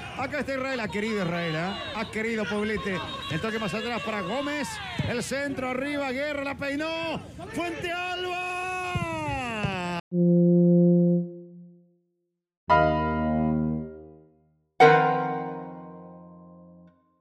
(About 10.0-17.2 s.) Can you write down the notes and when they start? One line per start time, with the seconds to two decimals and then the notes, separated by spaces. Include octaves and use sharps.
10.13 F3
12.70 D#2 D#5 F5 B5
14.80 F2 D#3 C4 A#4 B4 F#5